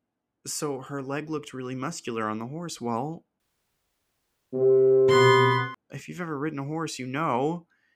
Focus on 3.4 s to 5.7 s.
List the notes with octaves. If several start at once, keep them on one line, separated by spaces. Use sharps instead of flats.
C3
B2 B3 C6